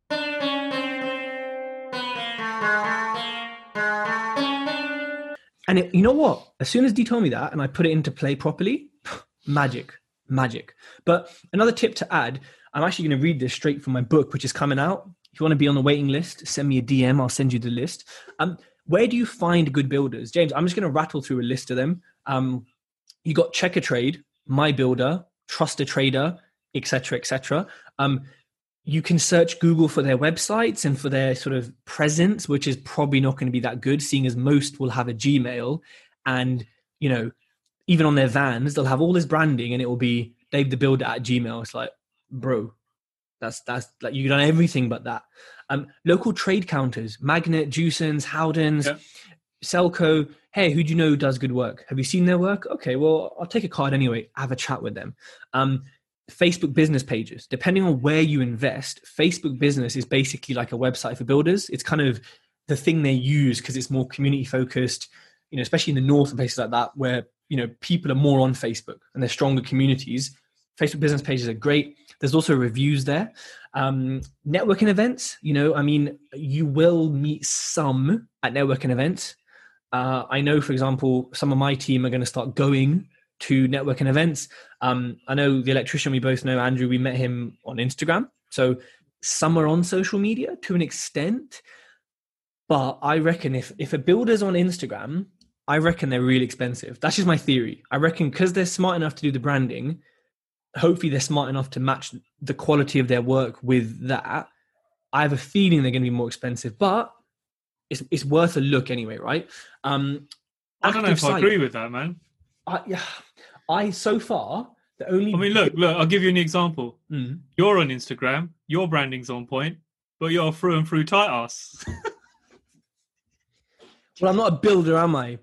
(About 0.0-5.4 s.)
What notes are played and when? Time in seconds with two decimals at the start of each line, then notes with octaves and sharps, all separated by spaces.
0.10 D4
0.40 C#4
0.71 C4
1.01 C4
1.93 B3
2.15 A#3
2.38 A3
2.61 G#3
2.84 A3
3.14 A#3
3.75 G#3
4.05 A3
4.36 C#4
4.66 D4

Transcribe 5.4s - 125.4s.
and it, you know what? As soon as D told me that, and I put it into play properly, magic, magic. But another tip to add I'm actually going to read this straight from my book, which is coming out. If you want to be on the waiting list, send me a DM. I'll send you the list. Um, where do you find good builders, James? I'm just going to rattle through a list of them. Um, you got Checkatrade, My Builder, Trust a Trader, etc., etc. Um, you can search Google for their websites and for their sort of presence, which is probably not going to be that good, seeing as most will have a Gmail, and you know, even on their vans, they'll have all this branding, and it will be Dave the Builder at Gmail. It's like, bro, that's that's like you've done everything but that. Um, local trade counters, Magnet, Jewson's, Howdens, yeah. Selco. Hey, who do you know does good work? Have you seen their work? Okay, well, I'll take a card anyway. Have a chat with them. Um, Facebook business pages. Depending on where you invest, Facebook business is basically like a website for builders. It's kind of the thing they use because it's more community focused. You know, especially in the north and places like that, where you know people are more on Facebook and they're stronger communities. Facebook business pages are great. There's also reviews there. Um, networking events, you know, I mean, you will meet some at networking events. Uh, I know, for example, some of my team are going to start going to networking events. Um, I know the electrician we both know, Andrew, we met him on Instagram. So some are on social media to an extent. But I reckon if, if a builder's on Instagram, I reckon they're really expensive. That's just my theory. I reckon because they're smart enough to do the branding, hopefully they're smart enough to match the quality of their work with that. I have a feeling they're going to be more expensive, but it's it's worth a look anyway, right? Um, I don't know if site, I agree with that, man. I, yeah, I so far the only. I mean, look, look. I'll give you an example. Mm. You're on Instagram. Your branding's on point, but you're through and through tight ass. well, I'm not a builder, am I?